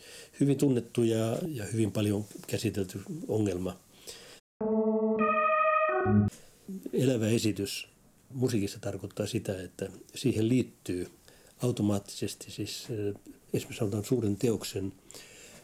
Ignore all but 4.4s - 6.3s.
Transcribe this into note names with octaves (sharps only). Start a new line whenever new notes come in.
A3
D#5
F#4
G#2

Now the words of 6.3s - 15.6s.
Elävä esitys musiikissa tarkoittaa sitä, että siihen liittyy automaattisesti siis esimerkiksi sanotaan suuren teoksen